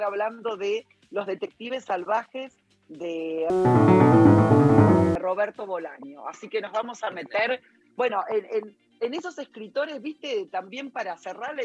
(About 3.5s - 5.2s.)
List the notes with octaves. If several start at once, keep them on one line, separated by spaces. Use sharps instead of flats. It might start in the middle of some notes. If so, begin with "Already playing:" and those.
Already playing: F#3
B2
A2 D3
F#3
B2
A2 E3
G#2
A2
B2 D3
C#3
A2
G#2
F#2 E3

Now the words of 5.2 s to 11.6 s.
Roberto Bolaño. Así que nos vamos a meter, bueno, en, en- en esos escritores, viste, también para cerrar la